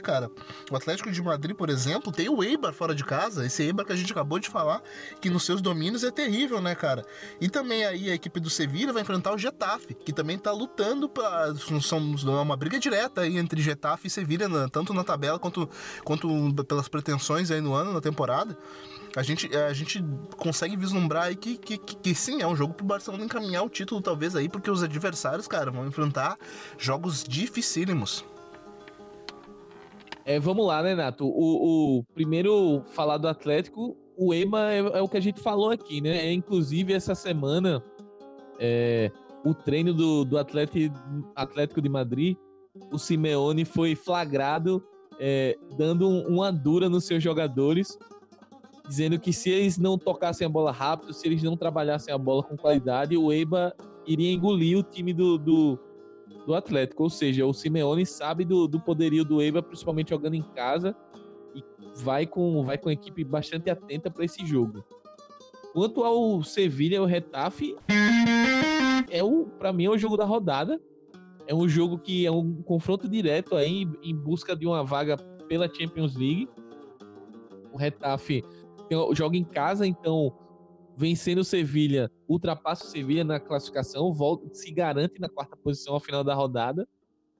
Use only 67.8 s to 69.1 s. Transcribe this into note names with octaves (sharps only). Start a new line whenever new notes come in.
G#3
A#3
A#3
C4
D#4
C4